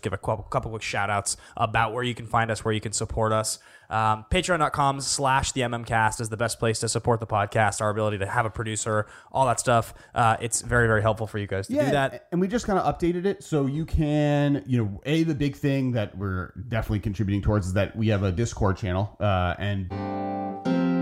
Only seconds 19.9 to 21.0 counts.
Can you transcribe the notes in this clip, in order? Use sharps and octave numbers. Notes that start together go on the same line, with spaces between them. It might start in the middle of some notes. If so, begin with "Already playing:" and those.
Already playing: G2 D3 A3 C4 G4
F3 C4 G4 A#4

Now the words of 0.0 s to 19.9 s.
give a couple, couple quick shout outs about where you can find us, where you can support us. Um, Patreon.com slash the MMCast is the best place to support the podcast, our ability to have a producer, all that stuff. Uh, it's very, very helpful for you guys to do that. And we just kind of updated it so you can, you know, a the big thing that we're definitely contributing towards is that we have a Discord channel, uh, and